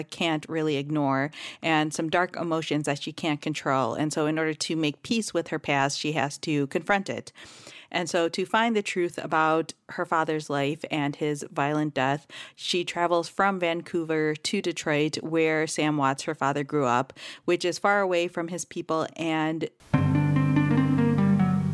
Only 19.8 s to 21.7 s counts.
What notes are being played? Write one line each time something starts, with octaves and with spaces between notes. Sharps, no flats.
G2 D3 C4
D4
C4
D4
A#3
C4
A#3
G3
F#3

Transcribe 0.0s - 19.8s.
can't really ignore and some dark emotions that she can't control. And so, in order to make peace with her past, she has to confront it. And so, to find the truth about her father's life and his violent death, she travels from Vancouver to Detroit, where Sam Watts, her father, grew up, which is far away from his people and